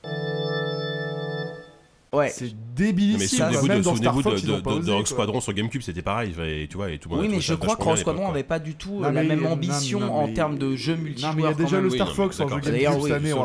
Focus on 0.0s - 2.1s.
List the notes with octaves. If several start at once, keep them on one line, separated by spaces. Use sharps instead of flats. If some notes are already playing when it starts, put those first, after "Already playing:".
D3 E3 A6